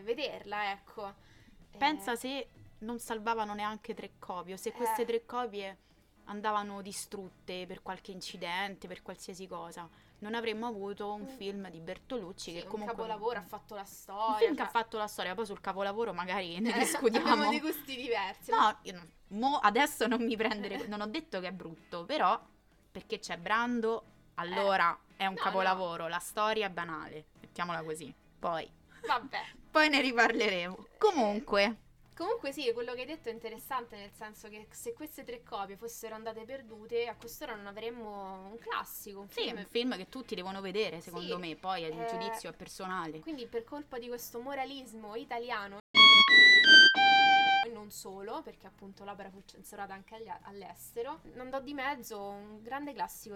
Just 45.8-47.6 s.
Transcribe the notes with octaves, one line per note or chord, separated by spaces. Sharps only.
C#6
B6
G6
G5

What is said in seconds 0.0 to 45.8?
vederla, ecco. Pensa Eh, se non salvavano neanche tre copie, o se queste Eh. tre copie andavano distrutte per qualche incidente, per qualsiasi cosa. Non avremmo avuto un Un- film di Bertolucci sì, che un comunque capolavoro ha fatto la un storia. film che cioè- ha fatto la storia, poi sul capolavoro magari ne Eh, discutiamo. Abbiamo dei gusti diversi. No, io non- mo adesso non mi prendere, non ho detto che è brutto, però perché c'è Brando, allora è un Eh. no, capolavoro, la storia è banale, mettiamola così. Poi, Vabbè. poi ne riparleremo. Comunque, Comunque sì, quello che hai detto è interessante nel senso che se queste tre copie fossero andate perdute, a quest'ora non avremmo un classico, un sì, film. un film che tutti devono vedere, secondo Sì, me, poi il eh, giudizio è personale. Quindi per colpa di questo moralismo italiano